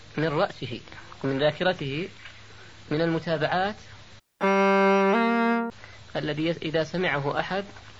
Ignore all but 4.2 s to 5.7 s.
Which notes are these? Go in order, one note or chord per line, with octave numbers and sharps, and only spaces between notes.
G3
A#3